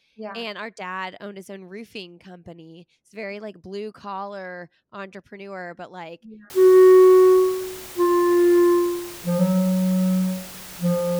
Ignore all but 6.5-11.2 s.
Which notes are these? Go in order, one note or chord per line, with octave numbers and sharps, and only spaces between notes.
F#4
F4
F3
F#3
F3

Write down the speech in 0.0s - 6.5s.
Yeah. And our dad owned his own roofing company. It's very like blue collar entrepreneur, but like yeah.